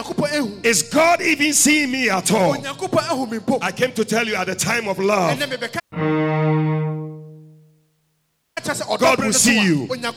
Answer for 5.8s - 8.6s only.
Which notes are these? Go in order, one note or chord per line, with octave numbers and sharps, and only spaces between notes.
D#3